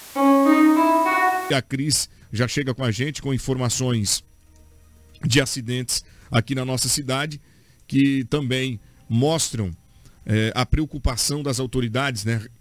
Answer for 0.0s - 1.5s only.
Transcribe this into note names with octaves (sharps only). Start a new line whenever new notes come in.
C#4
D#4
E4
F#4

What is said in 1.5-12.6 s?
A Cris já chega com a gente com informações de acidentes aqui na nossa cidade, que também mostram é, a preocupação das autoridades, né?